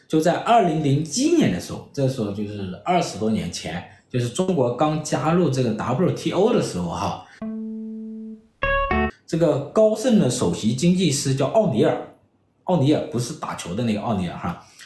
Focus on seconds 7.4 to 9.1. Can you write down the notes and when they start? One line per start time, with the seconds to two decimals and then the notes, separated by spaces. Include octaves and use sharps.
7.42 A3
8.63 D1 C#5
8.91 D2 A3 F#4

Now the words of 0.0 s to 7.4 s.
就在二零零七年的时候，这时候就是二十多年前，就是中国刚加入这个 WTO 的时候哈。